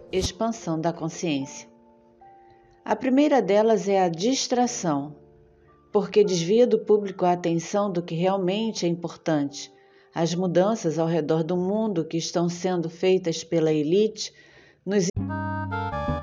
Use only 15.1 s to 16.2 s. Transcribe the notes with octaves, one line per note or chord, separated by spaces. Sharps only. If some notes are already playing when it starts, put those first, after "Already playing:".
G2 G3 C#4
D#4
A4 A#4 F5
D2 D5 G#5
D#2 D3 B3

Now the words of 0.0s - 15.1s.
expansão da consciência. A primeira delas é a distração porque desvia do público a atenção do que realmente é importante. As mudanças ao redor do mundo que estão sendo feitas pela elite, nos